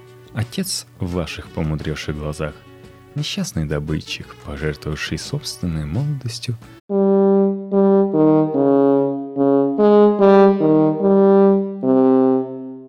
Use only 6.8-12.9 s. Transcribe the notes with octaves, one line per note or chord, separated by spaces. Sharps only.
G3
G3
D#3
C#3
C#3
G#3
G3
D#3
G3
C3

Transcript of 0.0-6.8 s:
Отец в ваших помудревших глазах– Несчастный добытчик, пожертвовавший собственной молодостью